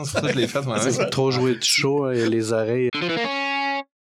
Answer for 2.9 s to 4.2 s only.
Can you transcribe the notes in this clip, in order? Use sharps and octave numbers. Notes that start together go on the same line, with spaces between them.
D3
F3
E3
A#3
C#4